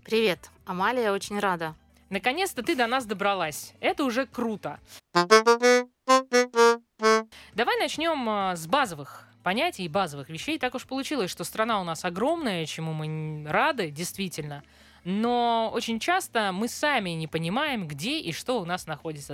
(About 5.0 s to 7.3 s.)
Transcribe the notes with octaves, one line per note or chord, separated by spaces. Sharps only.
F3
A3
A#3
B3
C4
B3
A#3
A3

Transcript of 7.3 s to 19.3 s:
Давай начнем а, с базовых понятий и базовых вещей. Так уж получилось, что страна у нас огромная, чему мы рады, действительно. Но очень часто мы сами не понимаем, где и что у нас находится.